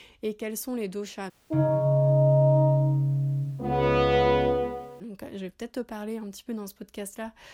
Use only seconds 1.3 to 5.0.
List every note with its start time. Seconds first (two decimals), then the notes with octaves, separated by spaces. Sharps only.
1.52 C#3 D#4
3.61 C#2 B3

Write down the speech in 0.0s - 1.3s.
et quels sont les doshas.